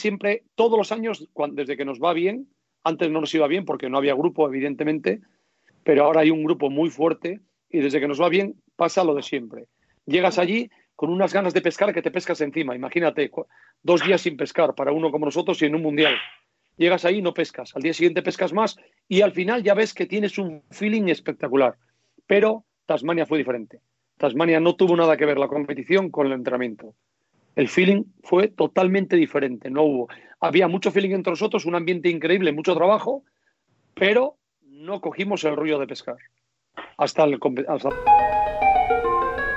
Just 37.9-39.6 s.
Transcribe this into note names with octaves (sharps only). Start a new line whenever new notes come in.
B4
G#5
D#5
G#5
D#5
G5
F#5
A#4
F4
C5
C#5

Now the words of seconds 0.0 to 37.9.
siempre, todos los años, desde que nos va bien, antes no nos iba bien porque no había grupo, evidentemente, pero ahora hay un grupo muy fuerte y desde que nos va bien pasa lo de siempre. Llegas allí con unas ganas de pescar que te pescas encima. Imagínate, dos días sin pescar para uno como nosotros y en un mundial. Llegas ahí y no pescas. Al día siguiente pescas más y al final ya ves que tienes un feeling espectacular. Pero Tasmania fue diferente. Tasmania no tuvo nada que ver la competición con el entrenamiento. El feeling fue totalmente diferente. No hubo. Había mucho feeling entre nosotros, un ambiente increíble, mucho trabajo, pero no cogimos el rollo de pescar. Hasta, hasta